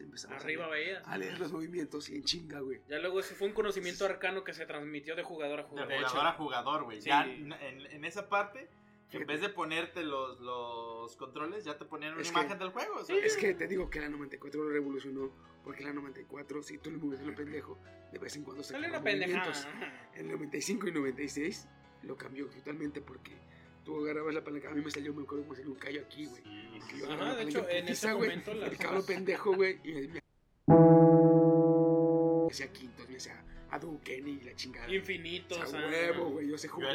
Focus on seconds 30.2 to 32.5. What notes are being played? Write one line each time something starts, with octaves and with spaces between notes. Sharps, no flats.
D#3 E3